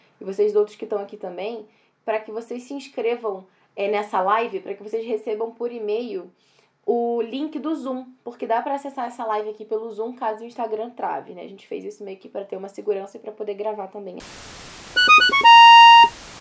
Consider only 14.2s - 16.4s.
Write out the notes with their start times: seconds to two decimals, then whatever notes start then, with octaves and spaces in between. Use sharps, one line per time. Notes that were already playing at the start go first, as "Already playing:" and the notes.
14.97 F#6
15.09 D#6
15.21 F#6
15.32 C#6
15.44 A#5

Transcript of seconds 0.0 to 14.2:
e vocês outros que estão aqui também, para que vocês se inscrevam é, nessa live, para que vocês recebam por e-mail o link do Zoom, porque dá para acessar essa live aqui pelo Zoom caso o Instagram trave, né? A gente fez isso meio que para ter uma segurança e para poder gravar também